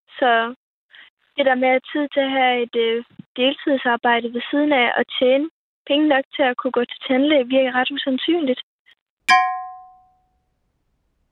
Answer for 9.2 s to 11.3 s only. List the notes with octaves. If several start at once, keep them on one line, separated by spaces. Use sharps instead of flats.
F#5 C6 G#6 A#6 D7